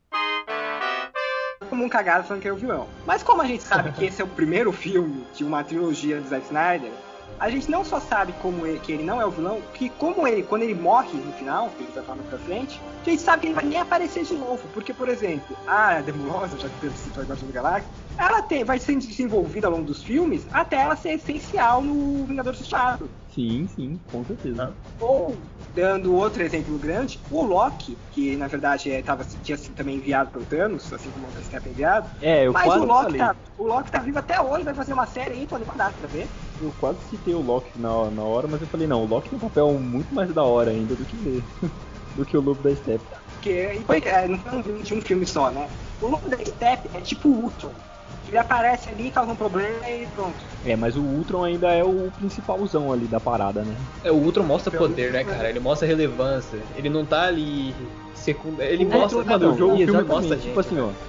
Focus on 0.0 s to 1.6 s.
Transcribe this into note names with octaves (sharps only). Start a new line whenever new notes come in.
D#4 G#4 C6
D3 A3 B3
B3 C4 F#4 G4 D#5 E5
C5 D5